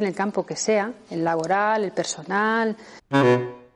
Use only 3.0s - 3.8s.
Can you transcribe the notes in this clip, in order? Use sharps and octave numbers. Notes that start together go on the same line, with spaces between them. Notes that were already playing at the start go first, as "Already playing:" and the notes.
C#3
B2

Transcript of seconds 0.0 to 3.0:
en el campo que sea, el laboral, el personal,